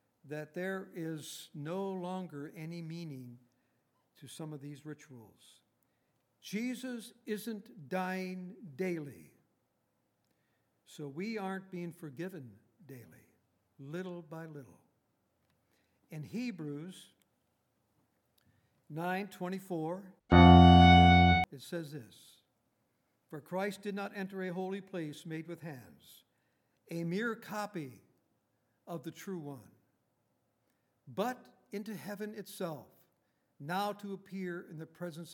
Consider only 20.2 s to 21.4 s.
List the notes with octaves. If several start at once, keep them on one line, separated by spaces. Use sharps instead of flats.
F2 F#5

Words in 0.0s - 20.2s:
that there is no longer any meaning to some of these rituals. Jesus isn't dying daily, so we aren't being forgiven daily, little by little. In Hebrews 9:24